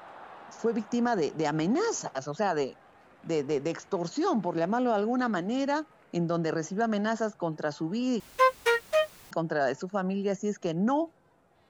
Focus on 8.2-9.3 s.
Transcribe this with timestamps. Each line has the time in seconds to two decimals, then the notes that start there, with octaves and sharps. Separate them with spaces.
8.38 C5
8.65 A#4
8.92 D#5